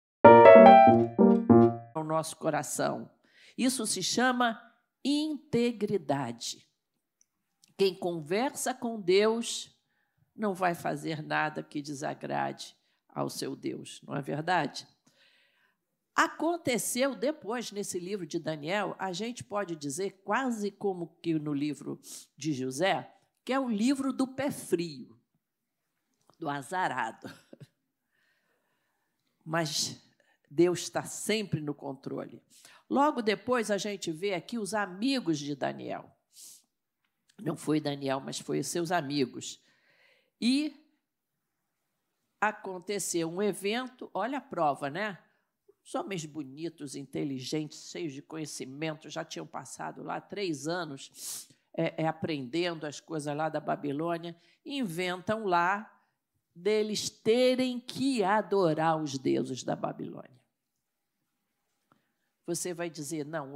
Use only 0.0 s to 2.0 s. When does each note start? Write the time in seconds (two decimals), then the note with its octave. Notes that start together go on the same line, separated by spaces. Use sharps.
0.24 A#2 A#4 D5
0.45 C#5 E5
0.55 G3 A#3
0.66 E5 G5
0.87 A#2
1.18 G3 A#3
1.49 A#2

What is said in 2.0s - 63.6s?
ao nosso coração. Isso se chama integridade. Quem conversa com Deus não vai fazer nada que desagrade ao seu Deus, não é verdade? Aconteceu depois, nesse livro de Daniel, a gente pode dizer, quase como que no livro de José, que é o livro do pé frio, do azarado. Mas Deus está sempre no controle. Logo depois, a gente vê aqui os amigos de Daniel. Não foi Daniel, mas foi seus amigos. E aconteceu um evento, olha a prova, né? Os homens bonitos, inteligentes, cheios de conhecimento, já tinham passado lá três anos é, é, aprendendo as coisas lá da Babilônia, inventam lá deles terem que adorar os deuses da Babilônia. Você vai dizer, não,